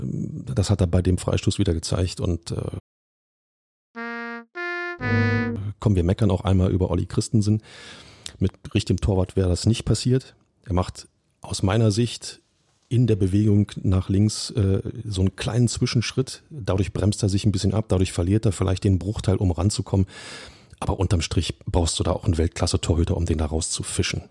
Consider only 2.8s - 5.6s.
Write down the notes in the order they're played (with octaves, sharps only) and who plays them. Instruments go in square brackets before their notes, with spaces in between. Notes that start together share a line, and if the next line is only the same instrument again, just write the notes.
[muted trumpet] A#3
F4
[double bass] G#1 A#3 [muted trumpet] B3